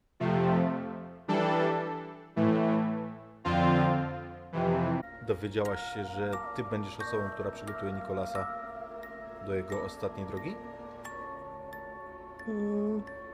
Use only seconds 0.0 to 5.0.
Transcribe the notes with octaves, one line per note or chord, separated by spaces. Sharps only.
F2 C3 F3 A3
E3 G3 D4 A4
A2 E3 A3
F2 D3 F3 C4 F4
F2 C3 E3